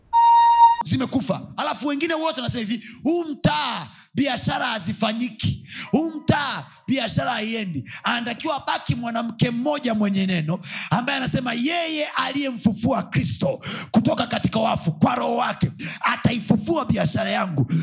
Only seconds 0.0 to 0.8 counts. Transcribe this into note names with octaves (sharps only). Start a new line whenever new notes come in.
A#5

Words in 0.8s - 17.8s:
zimekufa. Alafu wengine wote wanasema hivi huu mtaa biashara hazifanyiki. Huu mtaa biashara haiendi. Anatakiwa baki mwanamke mmoja mwenye neno ambaye anasema yeye aliyemfufua kristo kutoka katika wafu kwa roho wake ataifufua biashara yangu